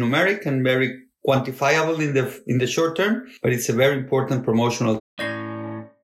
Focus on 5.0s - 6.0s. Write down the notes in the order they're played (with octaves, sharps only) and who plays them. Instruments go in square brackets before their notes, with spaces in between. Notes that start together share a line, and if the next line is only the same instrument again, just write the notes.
[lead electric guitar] A2 C#4 [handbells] D5 A#6 C7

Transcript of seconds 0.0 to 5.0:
numeric and very quantifiable in the, in the short term, but it's a very important promotional